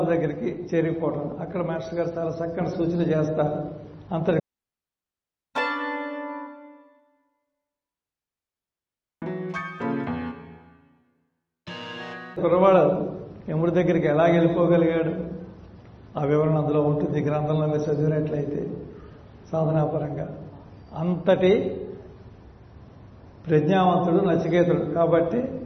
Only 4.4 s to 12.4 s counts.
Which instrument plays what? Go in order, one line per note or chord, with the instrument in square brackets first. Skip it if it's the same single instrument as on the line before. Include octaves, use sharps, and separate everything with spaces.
[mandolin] C#4 D4 B4 A5
[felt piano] E3 F#3
C#6 D#6 G6 A6 C#7
A#2 C#3 F3 C#4 A4 B5
E2
[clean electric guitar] F3 B3 [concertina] D#4 [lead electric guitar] A#4 D5 [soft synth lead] G#6
[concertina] F#4 D#5